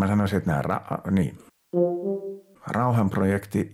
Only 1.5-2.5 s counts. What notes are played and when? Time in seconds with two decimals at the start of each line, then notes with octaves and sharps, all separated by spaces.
1.74 F3
2.03 G3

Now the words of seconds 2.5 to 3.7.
rauhanprojekti